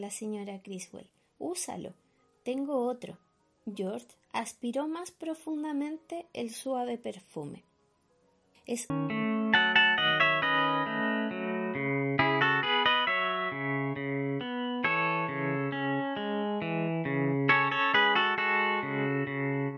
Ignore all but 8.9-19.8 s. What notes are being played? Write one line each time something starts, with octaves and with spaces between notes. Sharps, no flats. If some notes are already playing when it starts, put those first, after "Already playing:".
Already playing: D#3 C#4
A3
F#3 F#5 A5
F#5 A5
D#3 D#5 F#5
C#5 E5
C#4 B4 D#5
A3
F#3
C#3
C#3 E4 G#4
F#4 A4
B3 G#4 B4
B4 D#5
F#3 C#5 E5
C#3
C#3
B3
E3 A4 C#5
C#3
C#4
G#3
E3
C#3
C#4 A4 C#5
A4 C#5
G#3 G#4 B4
F#4 A4
G#3 F#4 A4
C#3
C#3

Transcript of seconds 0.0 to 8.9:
la señora Criswell. Úsalo. Tengo otro. George aspiró más profundamente el suave perfume. Es